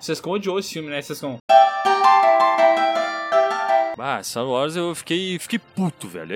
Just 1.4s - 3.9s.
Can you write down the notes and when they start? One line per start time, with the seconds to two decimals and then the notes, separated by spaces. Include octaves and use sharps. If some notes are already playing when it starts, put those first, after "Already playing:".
1.49 D5 E5 G5
1.85 G4 G5 A#5
2.04 A5 C6
2.23 E4
2.40 A5 C6
2.58 E4 G5 A#5
2.77 E5 G5
2.95 D5 F5
3.32 G4 E5 G5
3.50 F5 A5
3.68 E4 G5 A#5